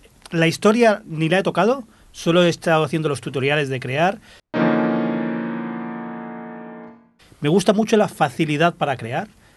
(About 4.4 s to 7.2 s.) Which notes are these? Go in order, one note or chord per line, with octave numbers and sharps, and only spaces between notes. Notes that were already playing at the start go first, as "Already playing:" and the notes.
D3 E3 F3 A#3 C#4 D#4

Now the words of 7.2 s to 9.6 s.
Me gusta mucho la facilidad para crear.